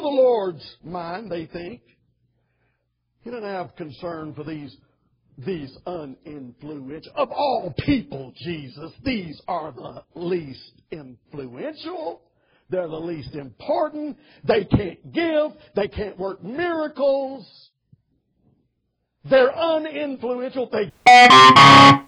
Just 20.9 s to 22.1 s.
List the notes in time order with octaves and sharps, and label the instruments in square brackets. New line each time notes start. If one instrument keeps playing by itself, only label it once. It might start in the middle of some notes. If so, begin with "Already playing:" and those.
[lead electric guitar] B4 F#5
C4 G4
G#2 C#3